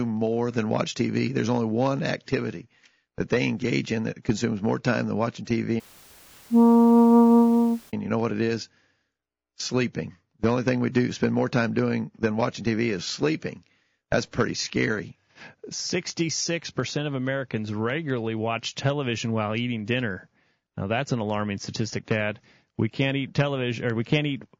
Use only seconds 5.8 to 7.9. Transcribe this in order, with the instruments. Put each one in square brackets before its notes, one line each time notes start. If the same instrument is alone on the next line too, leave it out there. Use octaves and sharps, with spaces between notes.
[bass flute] A#3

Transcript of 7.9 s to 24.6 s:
And you know what it is? Sleeping. The only thing we do spend more time doing than watching TV is sleeping. That's pretty scary. 66% of Americans regularly watch television while eating dinner. Now that's an alarming statistic, Dad. We can't eat television or we can't eat